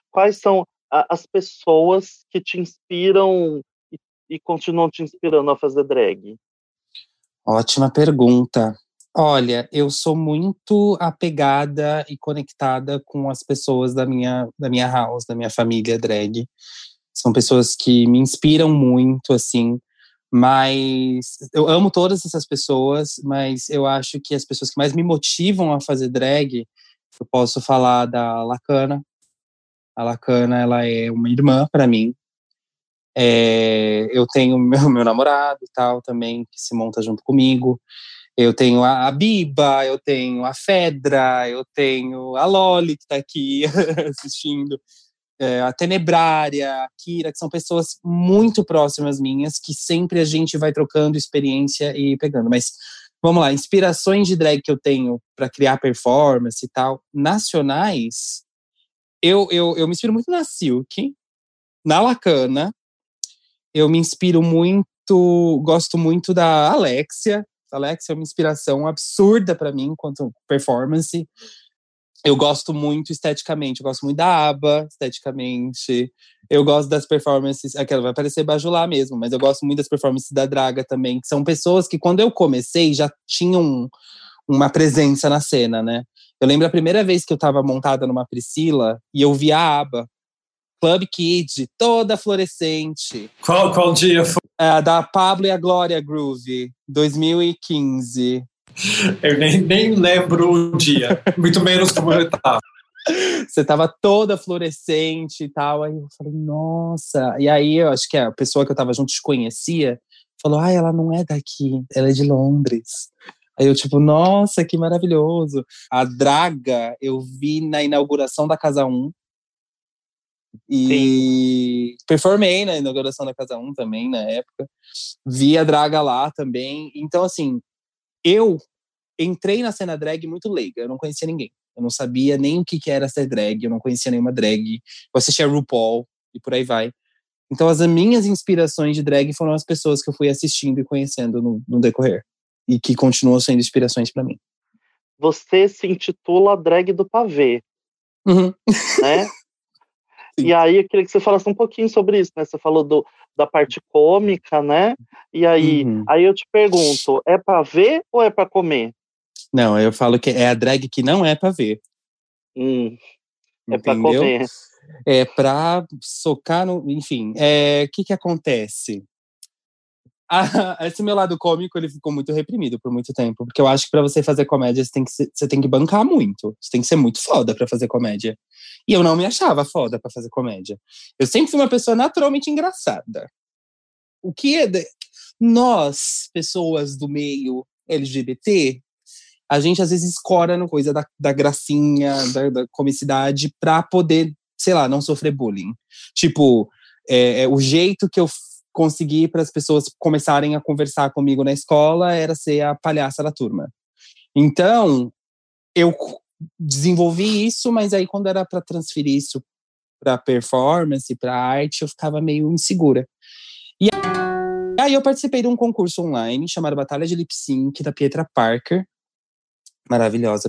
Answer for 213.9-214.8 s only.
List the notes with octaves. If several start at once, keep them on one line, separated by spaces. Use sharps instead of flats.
G4
F#3
F#4